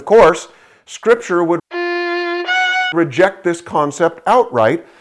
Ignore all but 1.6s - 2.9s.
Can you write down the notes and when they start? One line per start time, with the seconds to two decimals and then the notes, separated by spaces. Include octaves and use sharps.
1.72 F4
2.47 F#5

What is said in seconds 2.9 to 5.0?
reject this concept outright.